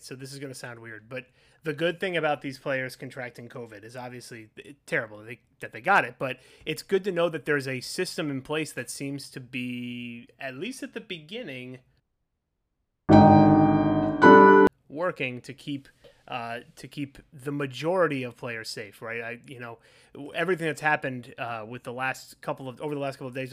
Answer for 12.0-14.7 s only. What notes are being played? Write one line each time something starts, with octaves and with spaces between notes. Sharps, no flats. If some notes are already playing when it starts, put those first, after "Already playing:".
G#1 D3 D#4 G5
G3 D4 A4 B5 F#6